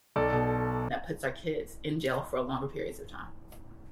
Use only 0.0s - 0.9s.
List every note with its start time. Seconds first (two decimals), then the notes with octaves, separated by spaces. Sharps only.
0.16 B1 A4 D5
0.32 B2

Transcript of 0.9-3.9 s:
that puts our kids in jail for longer periods of time.